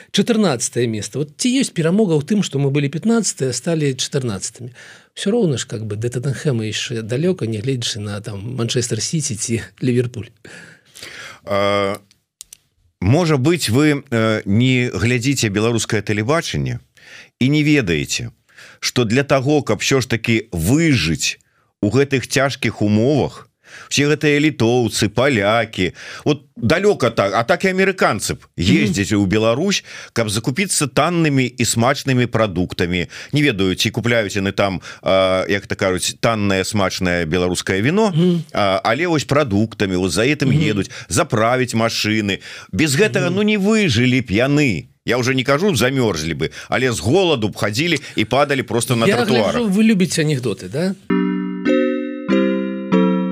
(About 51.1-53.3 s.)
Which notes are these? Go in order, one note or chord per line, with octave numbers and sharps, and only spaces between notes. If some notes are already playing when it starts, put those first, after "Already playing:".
Already playing: F#3 B3 D4 G4
B3 D4 F#4 C5
G3 C4 E4 G4 C5
F#3 C4 E4 A4 C5